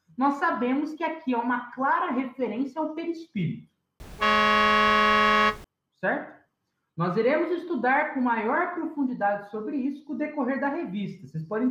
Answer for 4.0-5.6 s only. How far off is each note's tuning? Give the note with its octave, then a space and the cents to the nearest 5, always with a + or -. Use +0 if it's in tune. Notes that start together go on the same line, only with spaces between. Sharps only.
G#3 +35 C#5 +0